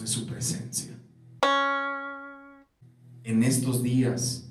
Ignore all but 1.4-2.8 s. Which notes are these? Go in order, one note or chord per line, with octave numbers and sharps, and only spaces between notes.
C#4